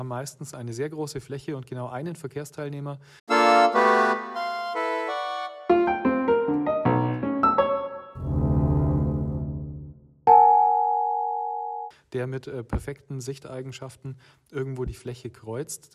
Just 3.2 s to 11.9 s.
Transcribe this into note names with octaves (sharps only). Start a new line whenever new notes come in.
A#3 D4 F4 A4 F5 E6
A3 B3 F#4 G4 B4
F5 C6
E4 A4 B4
D5 F#5 C#6
F4
G5
C4
A#4
D3
D#5
B1
C#4
E6
C#5
F1 D2
A#4 F#5 G#5 A5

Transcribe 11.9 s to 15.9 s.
der mit äh, perfekten Sichteigenschaften irgendwo die Fläche kreuzt.